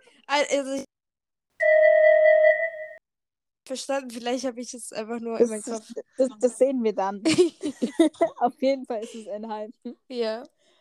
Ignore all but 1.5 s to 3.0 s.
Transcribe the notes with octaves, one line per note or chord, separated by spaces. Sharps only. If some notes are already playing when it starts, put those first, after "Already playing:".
D#5 E5